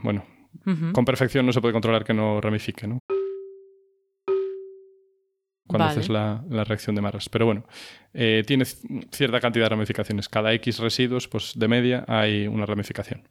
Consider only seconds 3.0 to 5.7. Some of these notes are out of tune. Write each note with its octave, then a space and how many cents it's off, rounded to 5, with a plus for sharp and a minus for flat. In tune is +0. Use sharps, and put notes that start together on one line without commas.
G4 -15
G4 -30